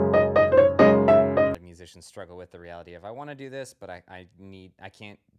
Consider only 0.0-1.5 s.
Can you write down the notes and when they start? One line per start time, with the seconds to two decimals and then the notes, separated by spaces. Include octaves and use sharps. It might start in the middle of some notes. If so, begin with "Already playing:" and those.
Already playing: F#2 C#3 G#3 C#4
0.14 D#5
0.36 D#5
0.52 C5
0.57 C#5
0.79 F#2 C#3 G#3 C#4 D#5
1.08 E5
1.37 D#5